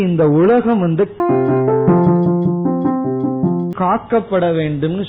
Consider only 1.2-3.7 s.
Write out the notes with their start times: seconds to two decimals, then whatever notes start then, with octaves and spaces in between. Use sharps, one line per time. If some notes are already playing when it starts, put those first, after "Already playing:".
Already playing: F4
1.29 C3
1.48 C3
1.68 A4
1.87 F3
2.06 F3
2.26 F3
2.45 F3
2.65 C4
2.85 C4
3.04 C3
3.24 C4
3.43 F3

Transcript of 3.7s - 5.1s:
காக்கப்பட வேண்டும்னு